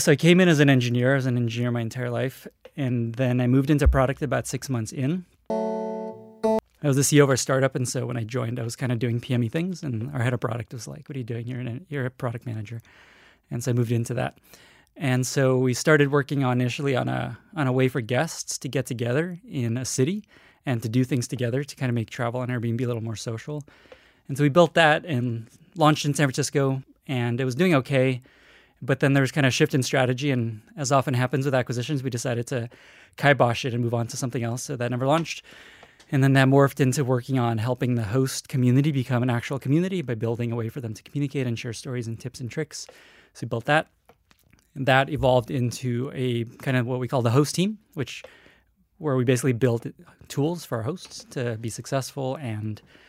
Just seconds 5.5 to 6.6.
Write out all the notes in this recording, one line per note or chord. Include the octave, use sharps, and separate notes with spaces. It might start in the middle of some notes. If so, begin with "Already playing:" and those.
Already playing: F#3 A3
A3